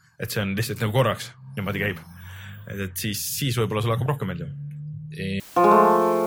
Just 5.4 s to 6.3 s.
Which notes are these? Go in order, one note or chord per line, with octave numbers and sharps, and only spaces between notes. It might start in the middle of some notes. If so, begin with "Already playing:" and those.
F3
G#3
A3